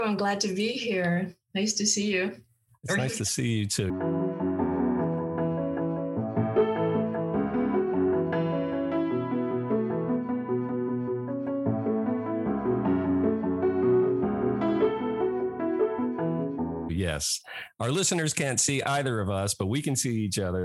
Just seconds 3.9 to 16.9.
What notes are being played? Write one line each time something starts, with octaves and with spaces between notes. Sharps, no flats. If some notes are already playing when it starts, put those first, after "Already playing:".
Already playing: F#2
E3
F#3
F#2
E2
B3
E3
E3
E3
C#4
E3
C#4
A2
A2
A4
E3
A3
E3
C#2
B3
F#4
F#2
E3
E3
C#4
C#4
E4
B2
B3
B2
A3
E3
B3
B3
B2
B3
B2
B2
C#4
C#4
A2
A3
B3
E4
C#2
B2
F#2
F#2
A3
F#2
F#4
B2
C#3
C#2
B2
E4
A4
B3
F#4
F#4
E4
A4
B3
E3
C#3
E2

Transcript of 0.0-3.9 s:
I'm glad to be here. Nice to see you. It's nice to see you too.